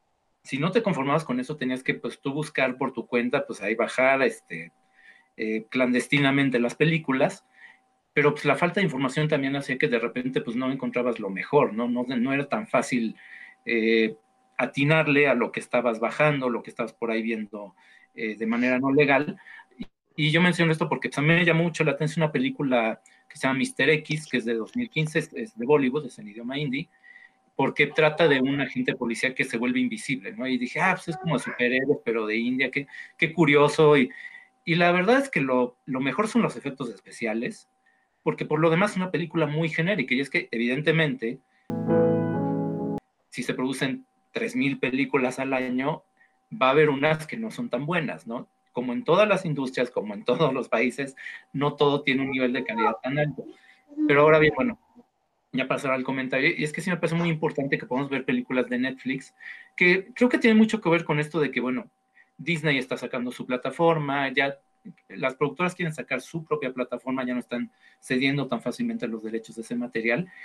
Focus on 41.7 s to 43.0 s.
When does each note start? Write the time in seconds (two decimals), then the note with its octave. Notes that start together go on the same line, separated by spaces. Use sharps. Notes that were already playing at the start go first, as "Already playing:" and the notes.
Already playing: A2 E3 B3 E4
41.87 A2 E3 B3 E4 B4
42.33 E3 G#3 C#4
42.79 E3 G#3 C#4